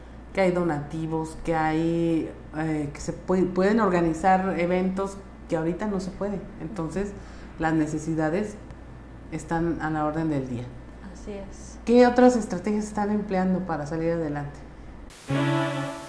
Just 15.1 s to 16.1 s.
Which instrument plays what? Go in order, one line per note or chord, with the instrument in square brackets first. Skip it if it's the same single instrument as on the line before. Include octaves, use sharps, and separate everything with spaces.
[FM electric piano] C#3 [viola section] C#4 D4 E4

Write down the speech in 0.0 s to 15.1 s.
que hay donativos, que hay eh, que se pueden organizar eventos que ahorita no se puede. Entonces, las necesidades están a la orden del día. Así es. ¿Qué otras estrategias están empleando para salir adelante?